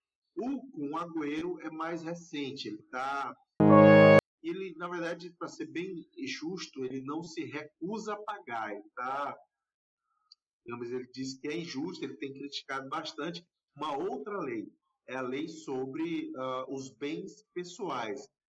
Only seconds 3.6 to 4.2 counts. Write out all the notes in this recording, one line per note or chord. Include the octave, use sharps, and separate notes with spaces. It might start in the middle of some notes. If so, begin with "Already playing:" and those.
Already playing: G#2 D#3 G#3
C#5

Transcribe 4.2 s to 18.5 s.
ele, na verdade, para ser bem justo, ele não se recusa a pagar. Ele tá, digamos, ele diz que é injusto, ele tem criticado bastante uma outra lei, é a lei sobre uh, os bens pessoais.